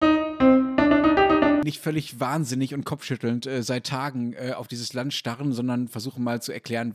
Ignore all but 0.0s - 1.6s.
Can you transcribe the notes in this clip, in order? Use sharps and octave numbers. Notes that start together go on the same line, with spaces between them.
D#4
C4
D4
D4
D#4
G4
D#4
D4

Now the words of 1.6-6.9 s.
nicht völlig wahnsinnig und kopfschüttelnd äh, seit Tagen äh, auf dieses Land starren, sondern versuchen mal zu erklären,